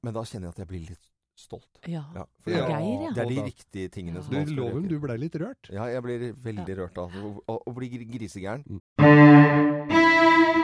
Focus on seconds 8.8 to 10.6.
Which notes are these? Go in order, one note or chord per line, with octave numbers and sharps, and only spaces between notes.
D3
E4